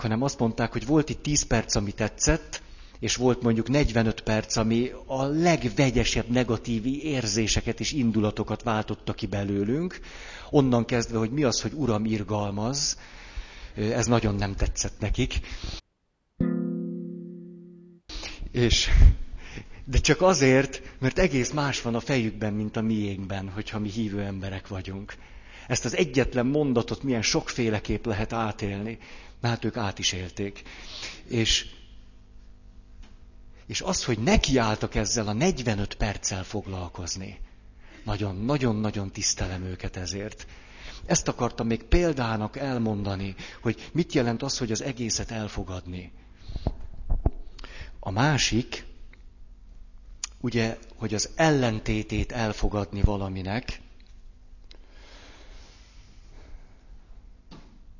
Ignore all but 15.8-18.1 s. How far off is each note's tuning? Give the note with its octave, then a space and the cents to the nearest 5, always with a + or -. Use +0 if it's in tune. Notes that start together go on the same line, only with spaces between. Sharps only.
F3 +0 G#3 +35 B3 +0